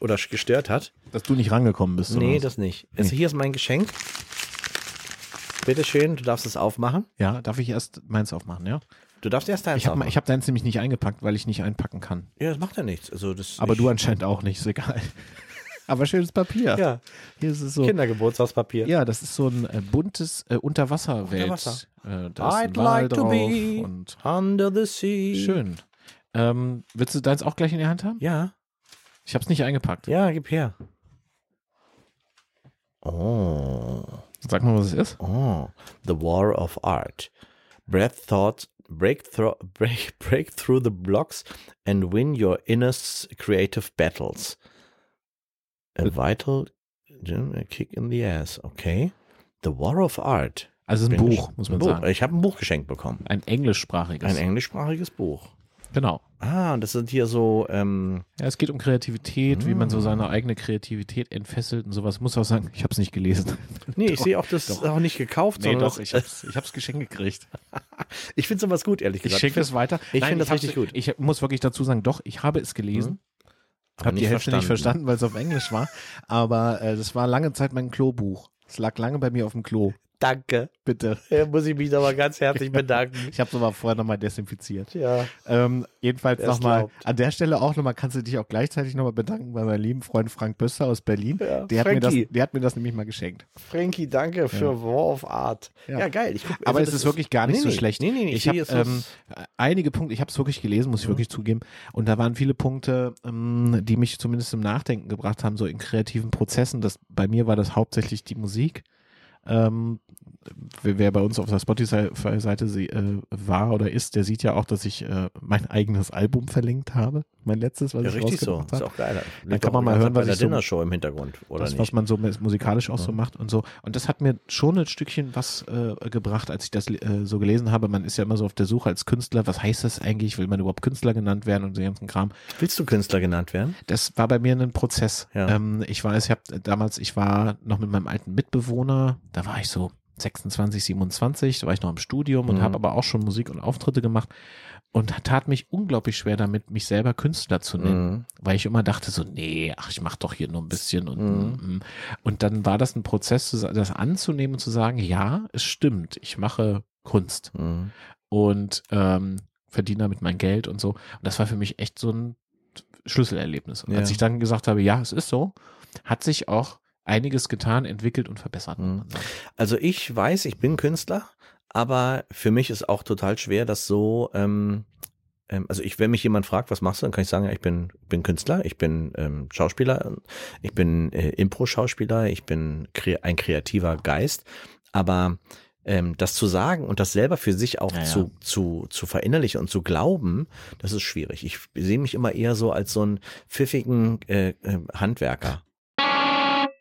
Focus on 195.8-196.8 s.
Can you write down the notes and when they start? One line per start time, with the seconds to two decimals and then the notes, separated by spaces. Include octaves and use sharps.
195.99 C#4 D4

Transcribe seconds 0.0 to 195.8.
oder gestört hat? Dass du nicht rangekommen bist. oder Nee, das nicht. Also hier ist mein Geschenk. Bitte schön, du darfst es aufmachen. Ja, darf ich erst meins aufmachen, ja? Du darfst erst deins Ich habe aufmachen. ich hab deins nämlich nicht eingepackt, weil ich nicht einpacken kann. ja, das macht ja nichts. Also das Aber ich, du anscheinend auch nicht, ist egal. Aber schönes Papier. Ja, Hier ist es so. Kindergeburtstagspapier. Ja, das ist so ein äh, buntes äh, Unterwasserwelt. Unterwasser. Äh, da I'd like to be und under the sea. schön. Ähm, willst du deins auch gleich in die Hand haben? Ja, Ich habe es nicht eingepackt. ja, gib her. Oh, Sag mal, was es ist. oh, The War of Art. Breath thought, break through, break, break through the blocks and win your inner creative battles. A vital a kick in the ass. Okay. The War of Art. Also es ein Buch, ich- muss man Buch. sagen. Ich habe ein Buch geschenkt bekommen. Ein englischsprachiges. Ein englischsprachiges Buch. genau. Ah, und das sind hier so, ähm, Ja, es geht um Kreativität, wie man so Mm. seine eigene Kreativität entfesselt und sowas. Muss auch sagen, ich habe es nicht gelesen. nee, ich Doch, sehe auch das doch. auch nicht gekauft, sondern das, ich hab's, ich hab's geschenkt gekriegt. ich finde sowas gut, ehrlich Ich gesagt. schenke es weiter. ich finde das richtig gut. Ich muss wirklich dazu sagen, doch, ich habe es gelesen. Aber Hab die Hälfte nicht verstanden, weil es auf Englisch war. Aber äh, das war lange Zeit mein Klobuch. Es lag lange bei mir auf dem Klo. Danke. Bitte. Da muss ich mich nochmal ganz herzlich bedanken. Ich habe es aber vorher nochmal desinfiziert. Ja. Ähm, jedenfalls es nochmal, an der Stelle auch nochmal, kannst du dich auch gleichzeitig nochmal bedanken bei meinem lieben Freund Frank Bösser aus Berlin. Ja, der, hat mir das, der hat mir das nämlich mal geschenkt. Frankie, danke für War of Art. Ja, Ja. geil. Guck, Aber also es das ist wirklich gar nicht nee, so nee, schlecht. Nee, nee, nee. ich habe ähm, einige Punkte, ich habe es wirklich gelesen, muss ich wirklich zugeben. Und da waren viele Punkte, ähm, die mich zumindest zum Nachdenken gebracht haben, so in kreativen Prozessen. Das, bei mir war das hauptsächlich die Musik. Ähm, wer bei uns auf der Spotify-Seite äh, war oder ist, der sieht ja auch, dass ich äh, mein eigenes Album verlinkt habe. Mein letztes, was ja, ich richtig so. rausgebracht Ist habe. auch geil. Dann kann man mal hören, was ich so- Dinnershow im Hintergrund, oder das, nicht? was man so mus- musikalisch auch so macht und so. Und das hat mir schon ein Stückchen was äh, gebracht, als ich das äh, so gelesen habe. Man ist ja immer so auf der Suche als Künstler. Was heißt das eigentlich? Will man überhaupt Künstler genannt werden und so ganzen Kram? Willst du Künstler genannt werden? Das war bei mir ein Prozess. Ja. Ähm, ich weiß, ich habe damals, ich war noch mit meinem alten Mitbewohner, da war ich so 26, 27, da war ich noch im Studium und Mhm. habe aber auch schon Musik und Auftritte gemacht und tat mich unglaublich schwer damit, mich selber Künstler zu nennen, Mhm. weil ich immer dachte so, nee, ach, ich mach doch hier nur ein bisschen und Mhm. mm, und dann war das ein Prozess, das anzunehmen und zu sagen, ja, es stimmt, ich mache Kunst Mhm. und ähm, verdiene damit mein Geld und so. Und das war für mich echt so ein Schlüsselerlebnis. Und Ja. als ich dann gesagt habe, ja, es ist so, hat sich auch einiges getan, entwickelt und verbessert. Mhm. Also ich weiß, ich bin Künstler, aber für mich ist auch total schwer, das so ähm, ähm, also ich, wenn mich jemand fragt, was machst du, dann kann ich sagen, ja, ich bin, bin Künstler, ich bin ähm, Schauspieler, ich bin äh, Impro-Schauspieler, ich bin kre ein kreativer Geist. Aber ähm, das zu sagen und das selber für sich auch Ja, ja. zu, zu, zu verinnerlichen und zu glauben, das ist schwierig. Ich sehe mich immer eher so als so einen pfiffigen äh, äh, Handwerker.